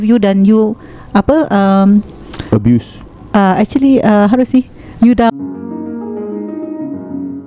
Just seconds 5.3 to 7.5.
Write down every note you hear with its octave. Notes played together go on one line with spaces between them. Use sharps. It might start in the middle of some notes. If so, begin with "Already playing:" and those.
Already playing: C#3
F#2
A#3
D#4
A#3
G#4
G#3
D#4
D#4
D#4
C#3
F#2
C#3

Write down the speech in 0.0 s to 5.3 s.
you dan you apa um, Abuse uh, actually uh, how to say you dah